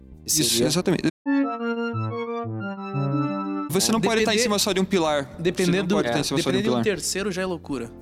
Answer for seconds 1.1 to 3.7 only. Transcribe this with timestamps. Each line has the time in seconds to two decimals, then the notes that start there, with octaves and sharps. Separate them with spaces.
1.26 C#4 A5
1.42 A#3 E6
1.59 A#3 F6
1.76 A#3 F6
1.93 A2 E6
2.10 A#3 C#6
2.26 A#3 D6
2.44 A2
2.60 G3 F6
2.77 G3 E6
2.93 C#3 E6
3.10 D4 E6
3.28 G3
3.45 D4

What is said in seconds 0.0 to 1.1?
Que Isso, seria- exatamente.